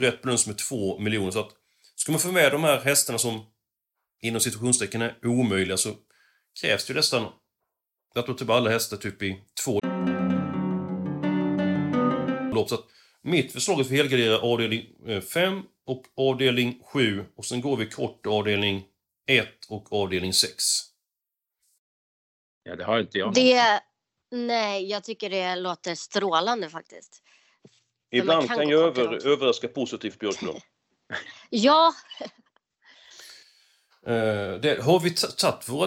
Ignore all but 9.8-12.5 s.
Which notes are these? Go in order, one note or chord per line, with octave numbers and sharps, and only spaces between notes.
F#3 C4
F#2
C4
F#2
C4
D3
F#3
F#2
F#2
D3
F#3 D4
F#2
F#2 D4
D3
F#3 B3
F#2 C4
C4